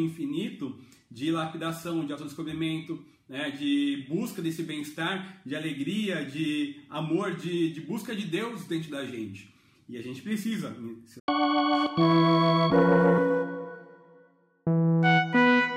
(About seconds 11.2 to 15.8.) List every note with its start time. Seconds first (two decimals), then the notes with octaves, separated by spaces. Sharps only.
11.28 D4 F#5 C#6
11.97 E3 E4 C#6
12.72 F3 C#4 A#4 B4
14.67 E3
15.04 F#5
15.34 B3 B4